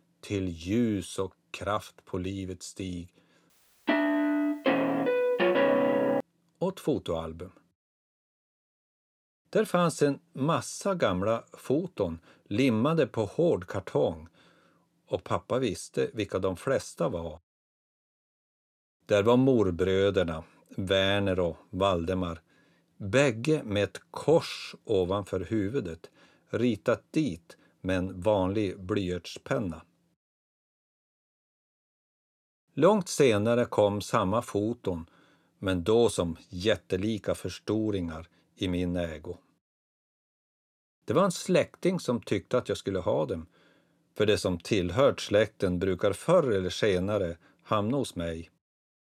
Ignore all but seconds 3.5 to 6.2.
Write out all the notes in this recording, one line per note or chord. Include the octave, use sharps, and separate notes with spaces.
D4 E5
B2 E3 C#4 E4 C5
B4
F#3 F4 B4 C#5
C#2 B2 D#3 C#4 B4 C#5